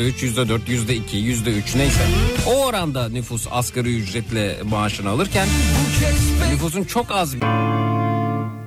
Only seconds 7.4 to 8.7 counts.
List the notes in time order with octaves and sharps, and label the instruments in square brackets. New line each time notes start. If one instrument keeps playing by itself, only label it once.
[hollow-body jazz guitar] A2 [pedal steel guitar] D3 C#4 D5 [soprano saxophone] F4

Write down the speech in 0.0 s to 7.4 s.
üç, yüzde dört, yüzde iki, yüzde üç neyse. O oranda nüfus asgari ücretle maaşını alırken nüfusun çok az